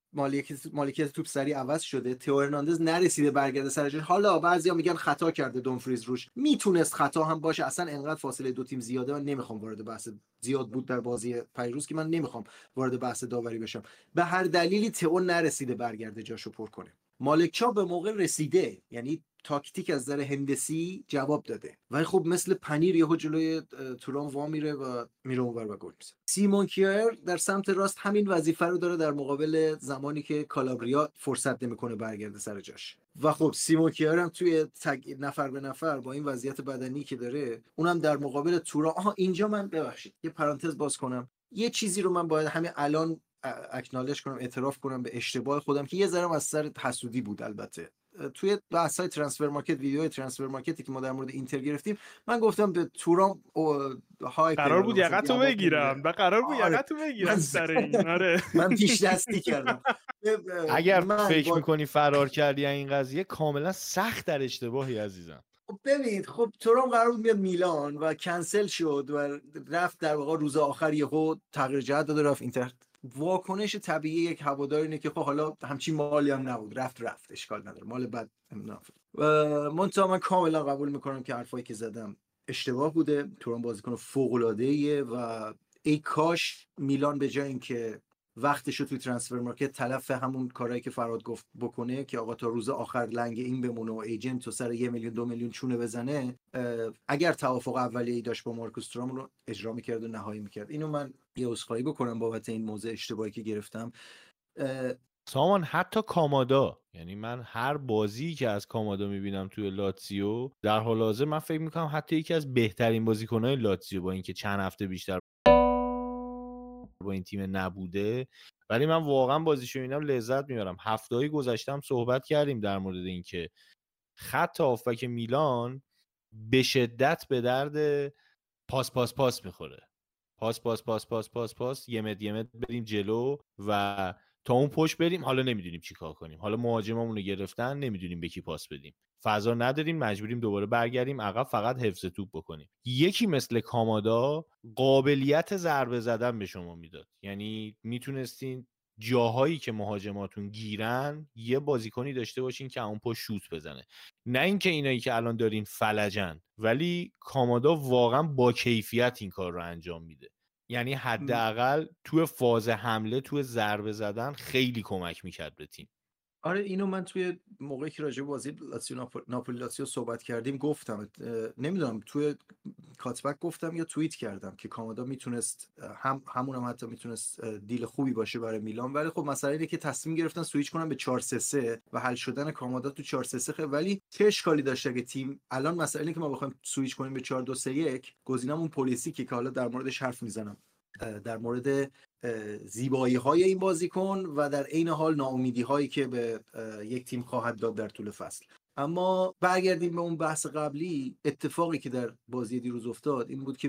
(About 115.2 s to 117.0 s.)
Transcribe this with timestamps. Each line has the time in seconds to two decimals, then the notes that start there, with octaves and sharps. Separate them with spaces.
115.46 A1 B3 D5